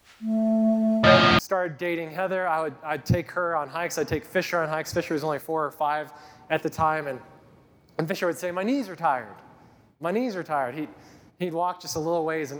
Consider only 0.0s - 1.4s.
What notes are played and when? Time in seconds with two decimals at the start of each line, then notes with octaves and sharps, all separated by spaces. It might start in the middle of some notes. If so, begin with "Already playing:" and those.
0.21 A3
1.04 F#2 F3 C#5 D#5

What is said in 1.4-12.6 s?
started dating Heather, I would, I'd take her on hikes. I'd take Fisher on hikes. Fisher was only four or five at the time. And, and Fisher would say, My knees are tired. My knees are tired. He, he'd walk just a little ways and,